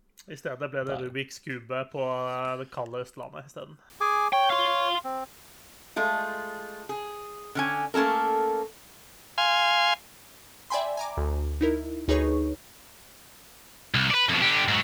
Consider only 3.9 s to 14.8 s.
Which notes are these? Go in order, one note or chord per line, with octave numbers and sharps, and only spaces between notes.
G#4 G#5 D6
C#5 G5
F5 C6
C4
G#3 A3 F4
G#4
D3 C#4 G#5
A3 A#3 C#4 A4 A#4
F5 G#5 C6
D5 E5 G5 G#5 B5 C6
G#5 A#5 D6
D2
D#4 E4 A#4
D2 D#4 G#4 B4 C#5 C#6
C2
B4 D5
F2 B2
D3 G4
G#2 F#3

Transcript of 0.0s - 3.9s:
I stedet ble det. Rubiks kube på eh, det kalde Østlandet isteden.